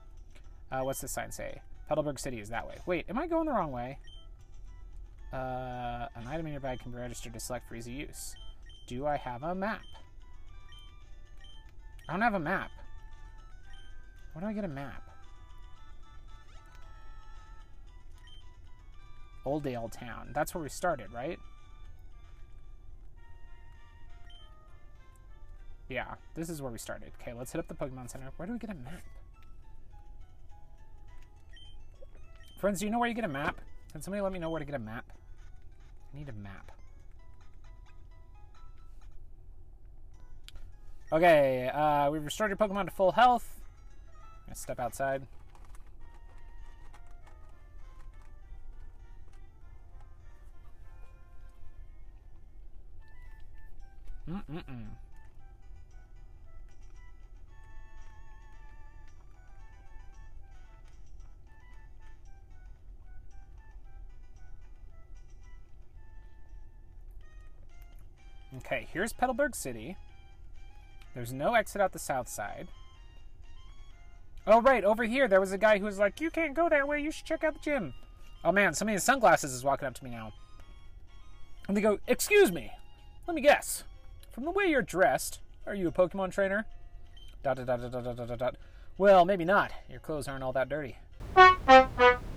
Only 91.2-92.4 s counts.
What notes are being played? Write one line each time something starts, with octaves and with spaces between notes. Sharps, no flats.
F#4
C4
B3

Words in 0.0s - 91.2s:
Uh, what's this sign say? Petalburg City is that way. Wait, am I going the wrong way? Uh, an item in your bag can be registered to select for easy use. Do I have a map? I don't have a map. Where do I get a map? Oldale Town. That's where we started, right? Yeah, this is where we started. Okay, let's hit up the Pokemon Center. Where do we get a map? Friends, do you know where you get a map? Can somebody let me know where to get a map? I need a map. Okay, uh, we've restored your Pokemon to full health. Gonna step outside. Mm-mm-mm. Okay, here's Petalburg City. There's no exit out the south side. Oh, right, over here there was a guy who was like, You can't go that way, you should check out the gym. Oh man, somebody in sunglasses is walking up to me now. And they go, Excuse me, let me guess. From the way you're dressed, are you a Pokemon trainer? Dot dot dot dot dot dot dot. Well, maybe not. Your clothes aren't all that dirty.